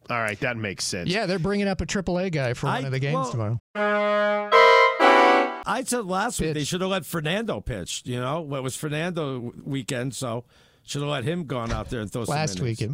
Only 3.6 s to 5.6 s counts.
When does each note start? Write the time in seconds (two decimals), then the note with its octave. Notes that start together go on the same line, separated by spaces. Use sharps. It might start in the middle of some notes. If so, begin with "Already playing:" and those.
3.76 G#3
4.52 A#4 C5 D#5 E5 B5 C6
5.00 B3 C#4 D4 E4 F#4 G4